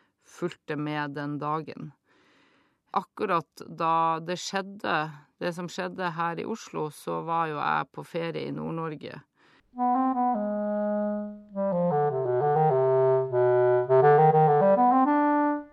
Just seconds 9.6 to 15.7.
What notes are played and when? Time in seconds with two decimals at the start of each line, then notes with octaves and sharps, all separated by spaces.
9.76 B3
9.95 C4
10.15 B3
10.35 G#3
11.53 G3
11.72 F3
11.91 D3
12.11 C3
12.26 B2
12.41 D3
12.56 D#3
12.71 C3
13.29 B2
13.88 C3
14.02 D3
14.18 D#3
14.32 D#3
14.48 D3
14.61 G3
14.77 B3
14.92 C4
15.06 D4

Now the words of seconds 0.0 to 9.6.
fulgte med den dagen. Akkurat da det skjedde, det som skjedde her i Oslo, så var jo jeg på ferie i Nord-Norge.